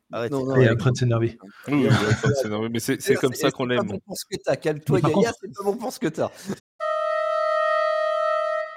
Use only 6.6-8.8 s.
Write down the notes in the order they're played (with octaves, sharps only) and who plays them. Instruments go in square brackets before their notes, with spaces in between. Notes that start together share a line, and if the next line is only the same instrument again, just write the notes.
[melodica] D#5 E5